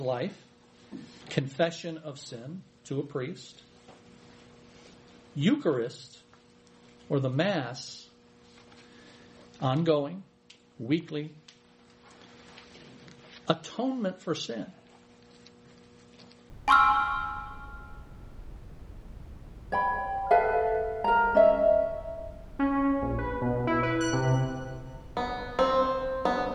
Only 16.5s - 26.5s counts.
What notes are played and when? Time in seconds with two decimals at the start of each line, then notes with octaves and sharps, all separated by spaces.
16.68 G#5 C6 C#6 E6 F6
19.72 C#5 G5 B5
20.31 A4 B4 E5 F5
21.04 A#4 A#5
21.35 C#4 D#5 E5
22.59 C#4
23.02 A#1
23.18 B4
23.41 B2
23.67 E4
23.83 B4
24.00 F#6
24.13 C3
25.17 B3
25.59 C4
26.25 B3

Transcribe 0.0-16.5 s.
life, confession of sin to a priest, Eucharist, or the Mass, ongoing, weekly, atonement for sin.